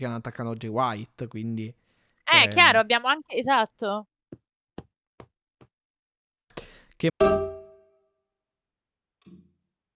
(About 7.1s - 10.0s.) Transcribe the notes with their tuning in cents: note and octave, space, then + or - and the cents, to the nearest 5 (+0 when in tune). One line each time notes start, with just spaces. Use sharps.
G4 +0 E5 -40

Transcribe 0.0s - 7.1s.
che hanno attaccato Jay White, quindi... Eh, eh, chiaro, abbiamo anche... Esatto. Che